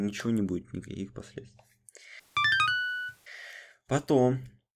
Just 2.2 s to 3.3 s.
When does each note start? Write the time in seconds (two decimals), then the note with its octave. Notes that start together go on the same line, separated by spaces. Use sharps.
2.37 D6
2.44 A6
2.52 G6
2.60 D#6
2.68 F#6